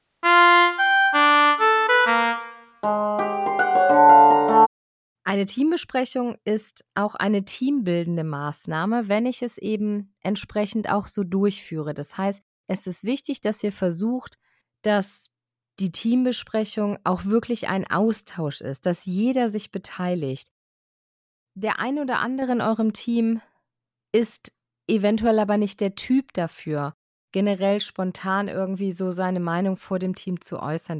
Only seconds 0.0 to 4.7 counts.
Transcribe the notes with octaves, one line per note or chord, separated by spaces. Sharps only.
F4
G5
D4
A4
B4
A#3
G#3
G4
C6
F#5
C#5
D3
F5
A#5
A3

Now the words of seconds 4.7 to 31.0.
Eine Teambesprechung ist auch eine teambildende Maßnahme, wenn ich es eben entsprechend auch so durchführe. Das heißt, es ist wichtig, dass ihr versucht, dass die Teambesprechung auch wirklich ein Austausch ist, dass jeder sich beteiligt. Der ein oder andere in eurem Team ist eventuell aber nicht der Typ dafür generell spontan irgendwie so seine Meinung vor dem Team zu äußern.